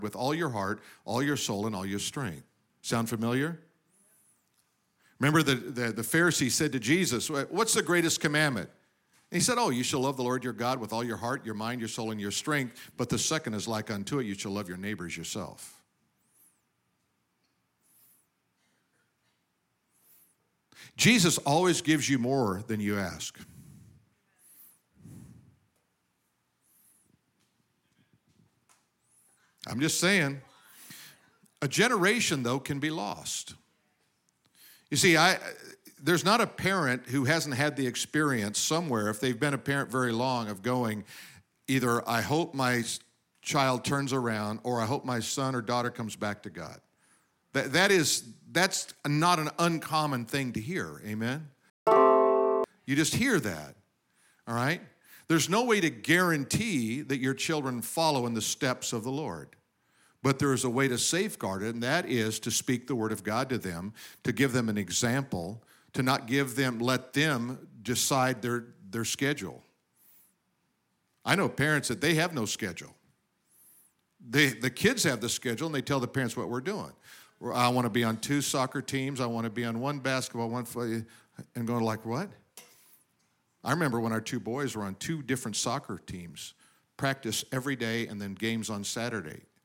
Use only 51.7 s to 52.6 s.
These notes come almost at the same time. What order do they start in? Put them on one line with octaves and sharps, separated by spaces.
A3 G4 C4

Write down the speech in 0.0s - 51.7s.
with all your heart, all your soul, and all your strength. Sound familiar? Remember, the, the, the Pharisee said to Jesus, What's the greatest commandment? And he said, Oh, you shall love the Lord your God with all your heart, your mind, your soul, and your strength. But the second is like unto it, you shall love your neighbors yourself. Jesus always gives you more than you ask. I'm just saying. A generation, though, can be lost. You see, I, there's not a parent who hasn't had the experience somewhere, if they've been a parent very long, of going, either I hope my child turns around or I hope my son or daughter comes back to God. That, that is, that's not an uncommon thing to hear, amen?